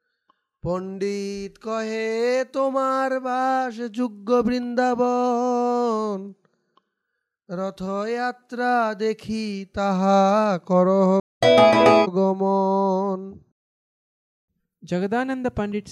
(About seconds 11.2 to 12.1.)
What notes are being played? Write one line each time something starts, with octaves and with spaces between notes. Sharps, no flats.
B3 E4
A3 G#4
A3 E4
B3
A3 G#4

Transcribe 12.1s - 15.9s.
গমন Jagadananda Pandit